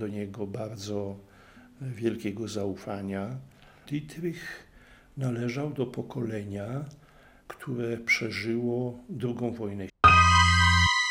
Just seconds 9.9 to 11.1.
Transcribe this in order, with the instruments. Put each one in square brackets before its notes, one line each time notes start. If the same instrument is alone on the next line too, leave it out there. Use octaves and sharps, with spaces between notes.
[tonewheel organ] F2 G6 [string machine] B5 C6 B6 [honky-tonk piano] D#6 D#7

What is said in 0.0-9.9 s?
do niego bardzo wielkiego zaufania. Dietrich należał do pokolenia, które przeżyło II wojnę